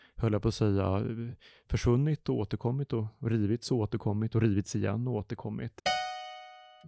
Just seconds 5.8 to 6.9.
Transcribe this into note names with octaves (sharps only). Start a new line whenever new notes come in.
D#5 F#5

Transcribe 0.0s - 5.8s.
höll jag på att säga, försvunnit och återkommit och rivits och återkommit och rivits igen och återkommit.